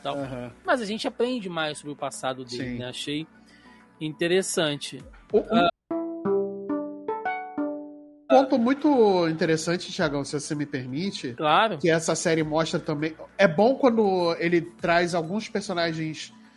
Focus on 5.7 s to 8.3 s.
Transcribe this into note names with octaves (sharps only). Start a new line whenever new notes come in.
E4
G3
D4
A4
F#5
D4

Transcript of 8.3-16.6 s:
ponto muito interessante, Tiagão, se você me permite. Claro. Que essa série mostra também. É bom quando ele traz alguns personagens